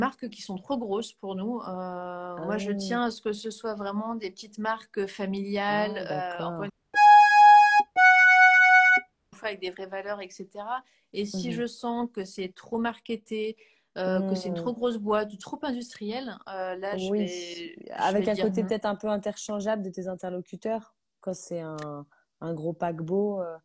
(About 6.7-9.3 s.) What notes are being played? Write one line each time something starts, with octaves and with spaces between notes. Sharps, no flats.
G#5
F#5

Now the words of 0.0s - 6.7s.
marques qui sont trop grosses pour nous. Euh, Moi, je ah. tiens à ce que ce soit vraiment des petites marques familiales, ah, euh, encore une